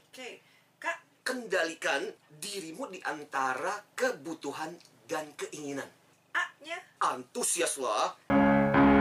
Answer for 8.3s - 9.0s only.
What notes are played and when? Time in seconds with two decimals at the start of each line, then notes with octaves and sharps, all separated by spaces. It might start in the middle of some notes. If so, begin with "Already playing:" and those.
Already playing: C#2 C#3 G#3 C#5
8.74 C#2 C#3 G#3